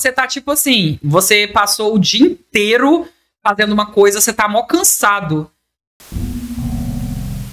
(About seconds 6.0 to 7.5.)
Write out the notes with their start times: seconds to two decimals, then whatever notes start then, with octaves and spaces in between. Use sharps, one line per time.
6.12 A#3 B3
6.57 D#1 C2 A2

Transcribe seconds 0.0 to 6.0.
você tá tipo assim, você passou o dia inteiro fazendo uma coisa, você tá mó cansado.